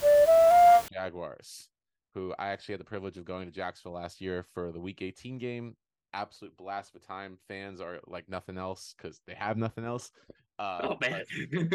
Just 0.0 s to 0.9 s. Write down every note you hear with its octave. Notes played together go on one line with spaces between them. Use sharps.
D5
E5
F5